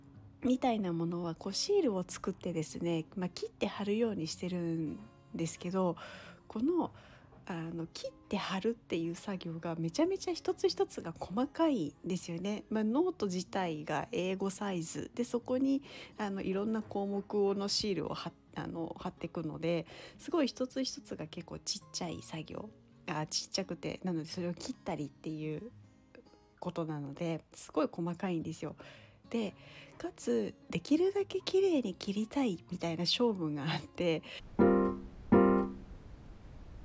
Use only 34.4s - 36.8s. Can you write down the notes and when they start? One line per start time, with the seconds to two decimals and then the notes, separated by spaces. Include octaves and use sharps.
34.59 G3 C4 F4 A#4
35.32 G3 C4 F4 A#4